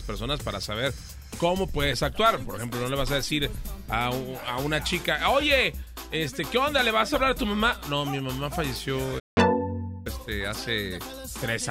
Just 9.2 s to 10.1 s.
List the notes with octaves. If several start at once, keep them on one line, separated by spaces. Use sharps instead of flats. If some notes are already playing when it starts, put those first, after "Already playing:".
F#2 A#3 B4 A5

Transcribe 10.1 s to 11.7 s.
este, hace tres